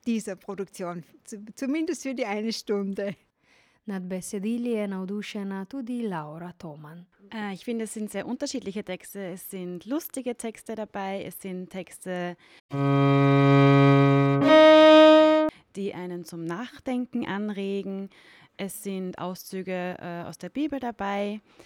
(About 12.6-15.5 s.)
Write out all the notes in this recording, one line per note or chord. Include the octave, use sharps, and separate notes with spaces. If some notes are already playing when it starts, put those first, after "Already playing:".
C#3
D#4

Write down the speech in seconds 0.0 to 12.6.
dieser Produktion, zumindest für die eine Stunde. Nad besedili je navdušena tudi Laura Thoman. Äh, ich finde, es sind sehr unterschiedliche Texte. Es sind lustige Texte dabei, es sind Texte,